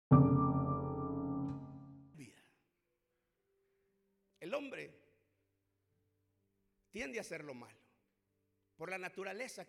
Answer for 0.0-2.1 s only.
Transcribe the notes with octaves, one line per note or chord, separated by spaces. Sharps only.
F1 C#3 D6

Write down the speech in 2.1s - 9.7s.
vida. El hombre tiende a hacer lo malo por la naturaleza